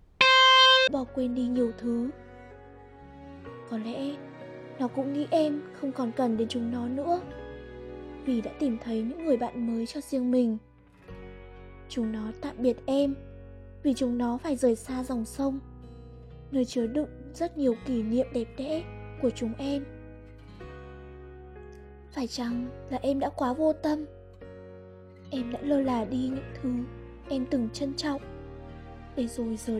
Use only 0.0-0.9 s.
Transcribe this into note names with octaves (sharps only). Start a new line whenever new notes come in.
C5